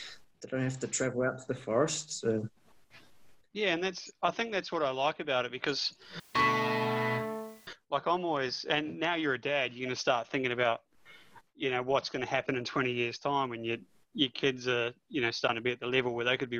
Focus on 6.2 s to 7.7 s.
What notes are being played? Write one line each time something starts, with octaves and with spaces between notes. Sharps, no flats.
B2 D3 A3 A5 B5 C#6 B6